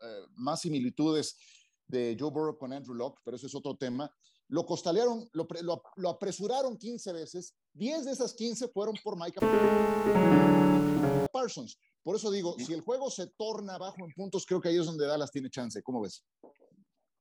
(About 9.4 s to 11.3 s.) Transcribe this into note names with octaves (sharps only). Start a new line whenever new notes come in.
A3
G#3
G#3
G#3
F#3
E3
D3
D3
C#3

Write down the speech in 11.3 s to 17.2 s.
Parsons. Por eso digo, si el juego se torna bajo en puntos, creo que ahí es donde Dallas tiene chance. ¿Cómo ves?